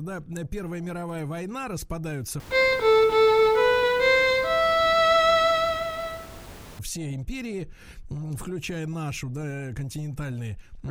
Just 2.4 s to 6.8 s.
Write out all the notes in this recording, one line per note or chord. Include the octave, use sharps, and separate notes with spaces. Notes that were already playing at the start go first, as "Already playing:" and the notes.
C5
A4
A4
B4
C5
E5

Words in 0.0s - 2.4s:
да, Первая мировая война, распадаются